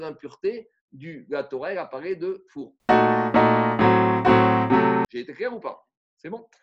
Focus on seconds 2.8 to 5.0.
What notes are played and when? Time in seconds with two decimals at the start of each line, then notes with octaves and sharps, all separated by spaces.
2.89 A#2 A3 D#4 F#4
3.34 A#2 A3 D#4 F#4
3.79 A2 F#3 C4 F#4
4.25 A2 F#3 C4 F#4
4.70 C3 F#3 A3